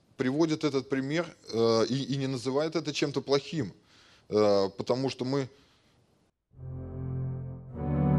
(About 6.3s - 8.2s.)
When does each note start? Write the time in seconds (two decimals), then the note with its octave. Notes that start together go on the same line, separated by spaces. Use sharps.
6.55 F1 F2 C3
7.72 D#2 D3 F#3 B3